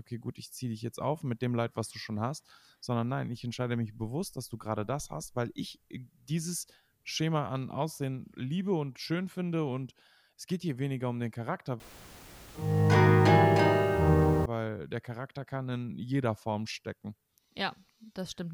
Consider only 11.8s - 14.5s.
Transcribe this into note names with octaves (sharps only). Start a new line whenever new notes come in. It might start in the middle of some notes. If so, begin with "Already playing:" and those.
G#2 D#3
B2 A#3 B4
E3 G3
G3 D#4
E2 D#3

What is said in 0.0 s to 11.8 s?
okay, gut, ich ziehe dich jetzt auf mit dem Leid, was du schon hast, sondern nein, ich entscheide mich bewusst, dass du gerade das hast, weil ich äh, dieses Schema an Aussehen liebe und schön finde und es geht hier weniger um den Charakter,